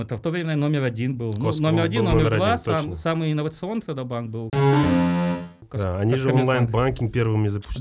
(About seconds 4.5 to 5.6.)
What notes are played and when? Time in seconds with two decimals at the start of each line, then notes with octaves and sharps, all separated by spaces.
4.53 C#3
4.63 C#3
4.73 D3
4.83 F2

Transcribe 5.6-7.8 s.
Кос, да, они же онлайн-банкинг первыми запустили.